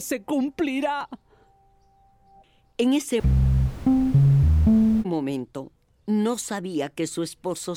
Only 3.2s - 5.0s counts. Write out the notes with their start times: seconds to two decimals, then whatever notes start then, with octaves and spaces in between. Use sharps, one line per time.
3.24 C2
3.86 C4
4.14 C#3
4.42 D#2
4.67 A3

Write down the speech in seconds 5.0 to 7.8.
momento no sabía que su esposo